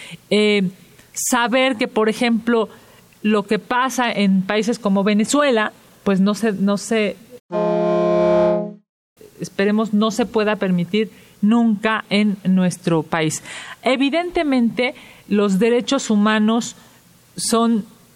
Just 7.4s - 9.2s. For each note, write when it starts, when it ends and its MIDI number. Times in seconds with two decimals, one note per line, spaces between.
7.53 8.74 53
7.53 8.74 56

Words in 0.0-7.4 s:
eh, saber que, por ejemplo, lo que pasa en países como Venezuela, pues no se, no se,